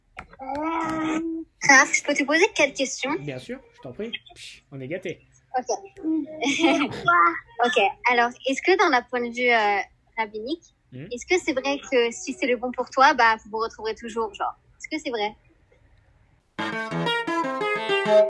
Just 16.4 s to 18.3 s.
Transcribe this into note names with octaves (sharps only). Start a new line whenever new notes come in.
G#2
A3
E2
A#4
E4
C4
G#4
A3
G4
G#3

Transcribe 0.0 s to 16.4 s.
je peux te poser quelques questions? Bien sûr, je t'en prie. On est gâtés. Ok. ok. Alors, est-ce que dans la point de vue euh, rabbinique, hmm? est-ce que c'est vrai que si c'est le bon pour toi, bah vous vous retrouverez toujours, genre? Est-ce que c'est vrai?